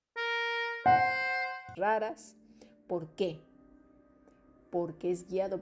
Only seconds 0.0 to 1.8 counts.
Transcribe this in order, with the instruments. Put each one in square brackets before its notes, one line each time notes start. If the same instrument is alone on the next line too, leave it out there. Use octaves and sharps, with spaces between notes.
[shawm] A#4
[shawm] C5 [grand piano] F#5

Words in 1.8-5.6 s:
raras. ¿Por qué? Porque es guiado